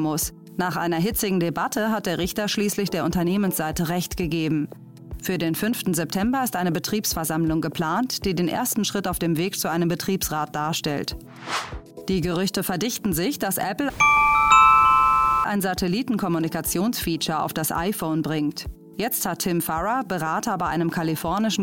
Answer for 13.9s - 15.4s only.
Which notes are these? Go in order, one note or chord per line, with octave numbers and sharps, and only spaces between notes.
A5 D6 D7
A5
E6
C6 E6 E7
A5
C6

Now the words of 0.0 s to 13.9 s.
muss. Nach einer hitzigen Debatte hat der Richter schließlich der Unternehmensseite Recht gegeben. Für den 5. September ist eine Betriebsversammlung geplant, die den ersten Schritt auf dem Weg zu einem Betriebsrat darstellt. Die Gerüchte verdichten sich, dass Apple